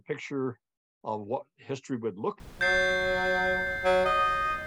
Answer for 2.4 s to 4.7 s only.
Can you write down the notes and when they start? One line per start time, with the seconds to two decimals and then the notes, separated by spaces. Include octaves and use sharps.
2.61 F#3 G6 A6 C7
3.85 F#3
4.05 D#5